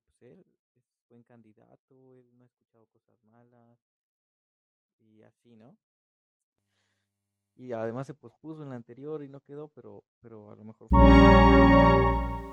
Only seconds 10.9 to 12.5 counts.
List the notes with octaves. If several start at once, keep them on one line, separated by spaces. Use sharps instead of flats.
A#1 G3 C#4 A#5 C#6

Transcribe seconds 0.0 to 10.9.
pues él es buen candidato, él no ha escuchado cosas malas y así, ¿no? Y además se pospuso en la anterior y no quedó, pero, pero a lo mejor